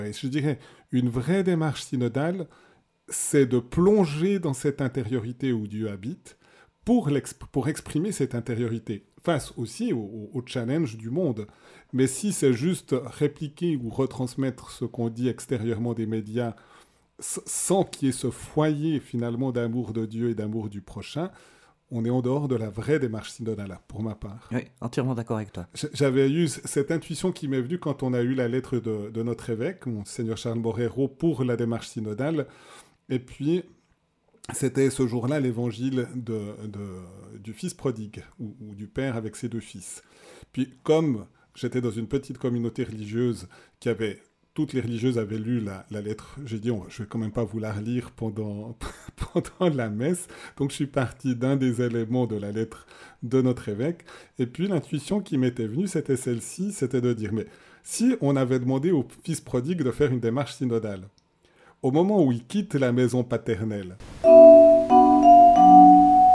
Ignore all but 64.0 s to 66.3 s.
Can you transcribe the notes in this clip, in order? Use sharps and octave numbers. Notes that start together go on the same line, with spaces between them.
B3 D4 F#4 E5
B3 D4 F#4 F#5
F5
F#3 B3 D4 F#5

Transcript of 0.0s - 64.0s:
Et je dirais, une vraie démarche synodale, c'est de plonger dans cette intériorité où Dieu habite pour, pour exprimer cette intériorité, face aussi au, au challenge du monde. Mais si c'est juste répliquer ou retransmettre ce qu'on dit extérieurement des médias sans qu'il y ait ce foyer finalement d'amour de Dieu et d'amour du prochain, on est en dehors de la vraie démarche synodale, pour ma part. Oui, entièrement d'accord avec toi. J'avais eu cette intuition qui m'est venue quand on a eu la lettre de, de notre évêque, Monseigneur Charles Borrero, pour la démarche synodale. Et puis, c'était ce jour-là l'évangile de, du fils prodigue, ou, du père avec ses deux fils. Puis comme j'étais dans une petite communauté religieuse qui avait... Toutes les religieuses avaient lu la, lettre. J'ai dit, je vais quand même pas vous la relire pendant, pendant la messe. Donc je suis parti d'un des éléments de la lettre de notre évêque. Et puis l'intuition qui m'était venue, c'était celle-ci, c'était de dire, mais si on avait demandé au fils prodigue de faire une démarche synodale, au moment où il quitte la maison paternelle,